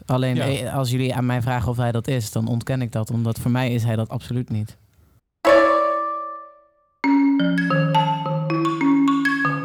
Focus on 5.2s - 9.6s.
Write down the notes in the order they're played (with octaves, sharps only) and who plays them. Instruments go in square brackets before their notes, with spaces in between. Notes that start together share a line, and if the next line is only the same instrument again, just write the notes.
[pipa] E4 C#5 D5
[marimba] C#4
F3
G#6
D#3
A5
D#3
E4
C#6
C#4
C#6
G#6
D3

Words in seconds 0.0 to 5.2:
Alleen Ja. eh, als jullie aan mij vragen of hij dat is, dan ontken ik dat. Omdat voor mij is hij dat absoluut niet.